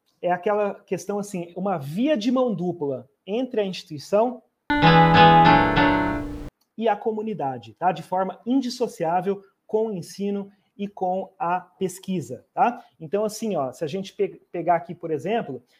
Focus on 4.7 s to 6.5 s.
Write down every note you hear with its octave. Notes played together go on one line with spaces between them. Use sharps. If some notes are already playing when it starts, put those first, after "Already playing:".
Already playing: D4
E3 G#3 B3 E4
E3 G#3 B3 E4
A#2 F#3 A3 D4
A#2 F#3 A3 D4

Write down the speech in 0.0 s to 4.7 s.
é aquela questão assim, uma via de mão dupla entre a instituição